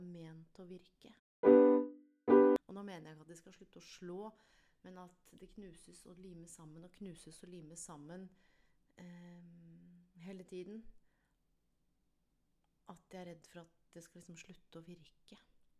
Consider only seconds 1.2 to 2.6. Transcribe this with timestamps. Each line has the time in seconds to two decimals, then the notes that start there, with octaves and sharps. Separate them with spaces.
1.43 B3 D4 G4 B4
2.28 B3 D4 G4 B4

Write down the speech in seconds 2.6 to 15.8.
Og nå mener jeg ikke at det skal slutte å slå, men at det knuses og limes sammen og knuses og limes sammen eh, hele tiden. At jeg er redd for at det skal liksom slutte å virke.